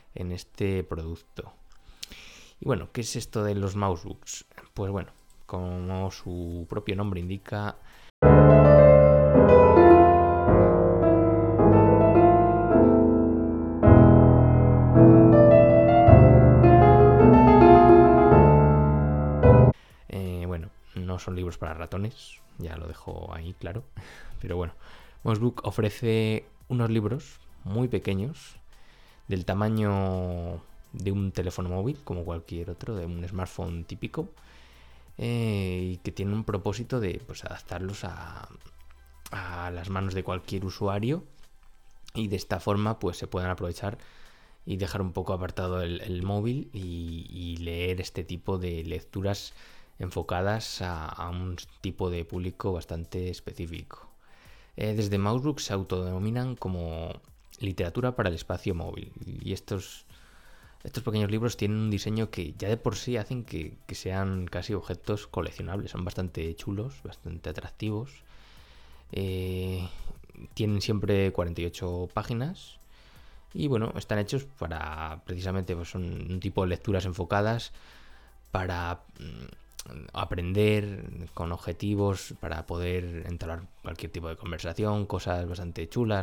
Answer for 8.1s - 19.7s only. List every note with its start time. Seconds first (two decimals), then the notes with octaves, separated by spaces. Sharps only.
8.22 D2 D3 G#3 B4
8.36 C5
8.50 E5
8.65 D5
8.78 C5
9.34 F2 C3 G#3 B4
9.49 B4
9.62 A4
9.76 F4
9.90 F4
10.46 G#1 G#2 F3
11.02 E4
11.59 G#1 G#2 E3 A3 G#4
11.72 A4
11.86 B4
12.01 E5
12.15 F4
12.70 E2 C3 E3 A3 E4
13.83 E1 E2 C3 G#3 E4
14.95 B1 A2 E3 A3 E4
15.13 E4
15.32 D5
15.51 E5
15.70 E5
15.88 F5
16.07 E1 D2 C3 F3 E5
16.63 F4
16.82 G#4
17.00 G#4
17.19 C2 B2 A3 A4
17.33 A4
17.47 G#4
17.61 F4
17.75 G#4
17.89 F4
18.03 E4
18.18 G#4
18.31 D2 D3 G#3 A4
19.43 E1 D2 C3 G#3 B4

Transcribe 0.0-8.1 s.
en este producto. Y bueno, ¿qué es esto de los Mousebooks? Pues bueno, como su propio nombre indica,